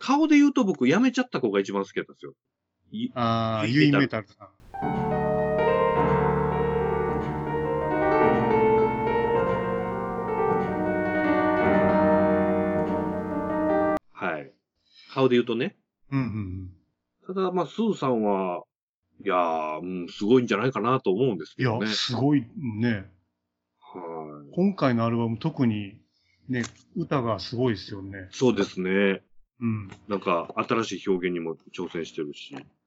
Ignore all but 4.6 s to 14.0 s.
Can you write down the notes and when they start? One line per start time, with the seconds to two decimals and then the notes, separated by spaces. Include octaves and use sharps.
4.74 G5
4.82 D2 D3 F#3 A3 F#5
5.11 D#5
5.38 D#5
5.58 A#4
5.68 C5
5.95 D2 D3 F#3 A#3
6.52 A#4
6.72 A4
6.80 G4
6.90 F#4
7.08 D#2 D3 A3 F#4
7.47 A#4
7.65 C5
7.81 D#4
7.91 F#4
8.02 G4
8.11 A4
8.21 C2 A#2 A3 A#4
8.51 A4
8.78 A4
9.07 A#4
9.24 A#4
9.35 A#2 F#3 A#3 C5
9.49 A#4
9.63 C5
9.78 F#5
9.91 G4
10.18 A#4
10.28 A4
10.38 G4
10.48 G2 F#3 A#3 F#4
10.67 D#4
10.86 F#4
11.05 F#4
11.15 D#4
11.24 D4
11.35 D#4
11.57 F#4
11.61 F#2 D#3 G3 A#3 D#4
11.89 D#4
12.18 F#4
12.47 F#4
12.74 F#2 D#3 F#3 A3 D#4
12.88 D4
12.93 D#4
13.13 D#4
13.31 D4
13.50 D#4
13.69 G4